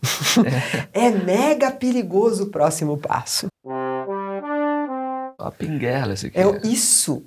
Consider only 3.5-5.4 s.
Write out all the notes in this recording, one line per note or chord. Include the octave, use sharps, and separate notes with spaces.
C3
G3
D4
C4